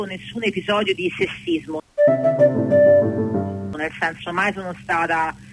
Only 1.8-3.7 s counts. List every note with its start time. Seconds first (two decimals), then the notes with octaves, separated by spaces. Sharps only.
1.98 D5
2.07 C3 C4 E5
2.23 D3 D4 E5
2.38 C3 C4 D5
2.54 A2 A3
2.70 G2 G3 D5
2.86 G2 G3
3.02 A2 A3
3.18 A2 A3
3.34 G2 G3